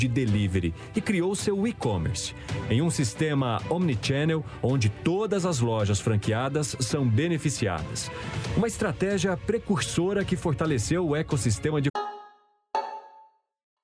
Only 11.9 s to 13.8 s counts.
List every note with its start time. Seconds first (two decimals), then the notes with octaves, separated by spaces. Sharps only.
11.95 G#4
12.75 C#5 A5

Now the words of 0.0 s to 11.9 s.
de delivery e criou seu e-commerce, em um sistema omnichannel onde todas as lojas franqueadas são beneficiadas. Uma estratégia precursora que fortaleceu o ecossistema de